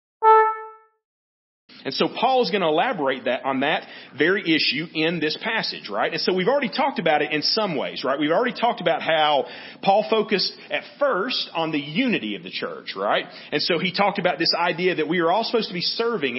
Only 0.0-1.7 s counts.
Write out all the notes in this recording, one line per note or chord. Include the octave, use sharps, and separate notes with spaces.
A4